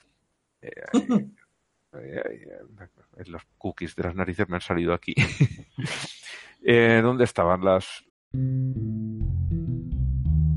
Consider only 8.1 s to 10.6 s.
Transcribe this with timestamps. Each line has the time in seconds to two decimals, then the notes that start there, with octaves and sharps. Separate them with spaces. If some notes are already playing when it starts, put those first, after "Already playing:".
8.34 C3
8.76 A2
9.21 F1
9.51 E3
9.67 B2
9.92 C2
10.25 D#2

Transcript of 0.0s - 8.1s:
Eh, los cookies de las narices me han salido aquí. Eh, ¿Dónde estaban las?